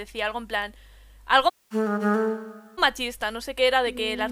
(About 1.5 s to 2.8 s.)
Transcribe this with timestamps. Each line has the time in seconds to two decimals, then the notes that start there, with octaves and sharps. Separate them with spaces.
1.72 A3
1.87 G#3
2.00 G#3
2.15 A3